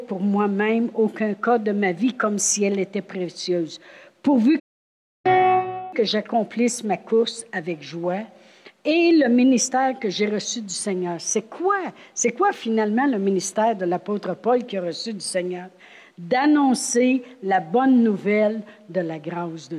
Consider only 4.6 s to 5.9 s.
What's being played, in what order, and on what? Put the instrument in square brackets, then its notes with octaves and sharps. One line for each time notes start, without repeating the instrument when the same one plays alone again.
[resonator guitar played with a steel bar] A#2 F#3 F#4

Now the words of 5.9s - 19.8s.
que j'accomplisse ma course avec joie et le ministère que j'ai reçu du Seigneur. C'est quoi? C'est quoi finalement le ministère de l'apôtre Paul qui a reçu du Seigneur? D'annoncer la bonne nouvelle de la grâce de